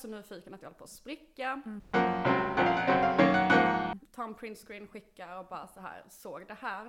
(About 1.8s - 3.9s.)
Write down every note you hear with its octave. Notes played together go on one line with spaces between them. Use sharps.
F#2 F3 A#3 F#5
C#2 C3 F#3 C4
C2 A#2 F3 F#5
F5
F#5
F#2 C#3 F#3 C4 F#5
F5
F#2 D#3 A#3 C#5
F#5
G#2 F3 A#3 F#5